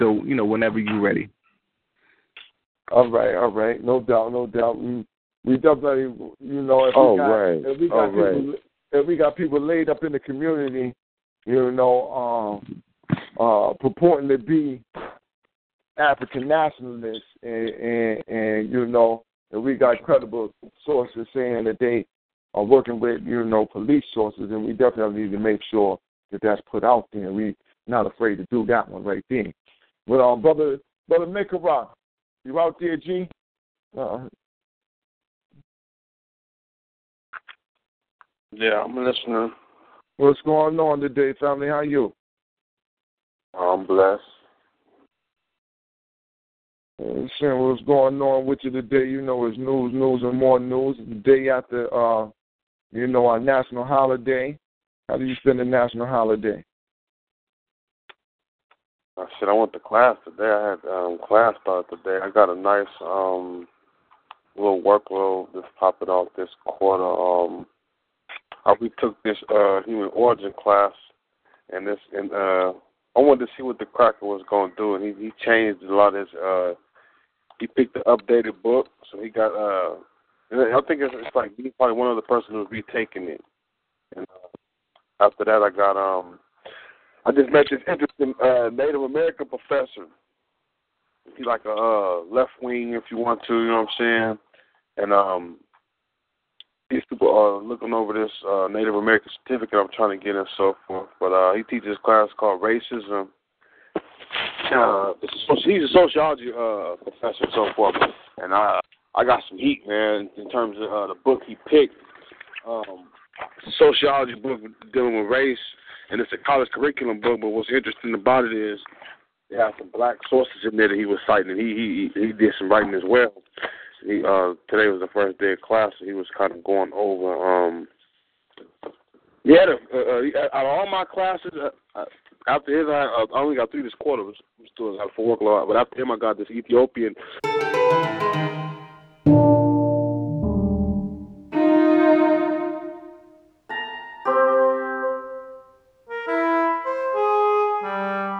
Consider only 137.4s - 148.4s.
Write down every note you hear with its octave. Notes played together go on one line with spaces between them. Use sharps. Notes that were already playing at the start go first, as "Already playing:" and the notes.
A4
G4
B4
E3
A2
G#3
D#3
A#2 D#3 D4
D#1 G3 G#3
D#4 F4
A5 A#5
C4 G4
A#4
E4
C5
G#4
G3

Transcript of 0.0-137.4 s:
So you know, whenever you're ready. All right, all right, no doubt, no doubt. We, we definitely, you know, if Oh, we got, right. if we got Oh, people, we got people laid up in the community, you know, um, uh, purporting to be African nationalists, and, and and you know, and we got credible sources saying that they are working with, you know, police sources, and we definitely need to make sure that that's put out there. We not afraid to do that one right there. But um, brother, brother, make. You out there, G? Uh, Yeah, I'm listening. what's going on today, family? How you? I'm blessed. Uh, saying what's going on with you today? You know, it's news, news, and more news. The day after, uh, you know, our national holiday. How do you spend the national holiday? I said I went to class today. I had um class start today. I got a nice um little workload that's popping off this quarter. Um I we took this uh human origin class and this and uh I wanted to see what the cracker was gonna do and he he changed a lot of his uh he picked the updated book so he got uh I think it's, it's like he's probably one other person who's retaking it. And uh, after that I got um I just met this interesting uh, Native American professor. He's like a uh, left wing, if you want to, you know what I'm saying? And um, he's super, uh, looking over this uh, Native American certificate I'm trying to get and so forth. But uh, he teaches a class called racism. Uh, he's a sociology uh, professor and so forth. And I I got some heat, man, in terms of uh, the book he picked. Um, sociology book dealing with race and it's a college curriculum book. But what's interesting about it is they have some black sources in there that he was citing. And he he he did some writing as well. He uh today was the first day of class, so he was kind of going over. um Yeah, uh, uh, out of all my classes, uh, uh, after his, I, uh, I only got three this quarter. Was still got four workload, but after him, I got this Ethiopian